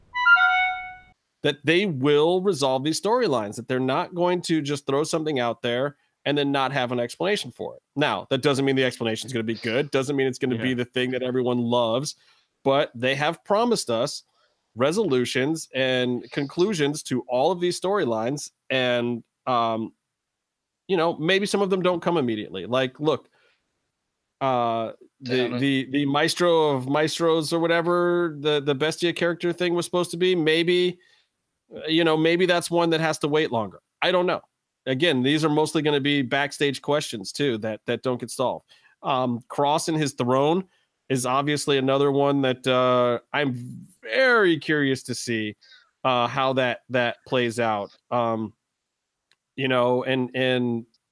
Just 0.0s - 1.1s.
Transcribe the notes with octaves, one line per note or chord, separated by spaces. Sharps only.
B5
F6
F#5